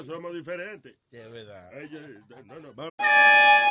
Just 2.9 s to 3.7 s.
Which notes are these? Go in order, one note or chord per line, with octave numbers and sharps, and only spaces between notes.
D5 G#5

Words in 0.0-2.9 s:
somos diferentes. Sí, es verdad. Ellos- no, no, vamos a